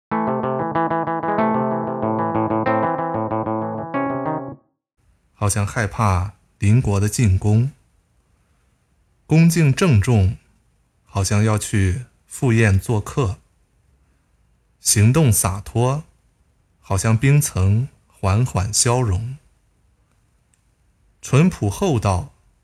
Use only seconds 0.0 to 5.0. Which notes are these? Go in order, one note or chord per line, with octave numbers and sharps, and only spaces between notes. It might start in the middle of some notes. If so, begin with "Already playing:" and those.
E3 A3
C3
C3
E3
E3
E3
E3
E3
G#3
C3 A3
C3
E3
C3
A2
E3
A2
A2
A2 C4
E3
E3
A2
A2
A2
E3
E3
C3 C#4
C3
D#3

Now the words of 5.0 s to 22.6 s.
好像害怕邻国的进攻；恭敬郑重，好像要去赴宴做客；行动洒脱，好像冰层缓缓消融；淳朴厚道，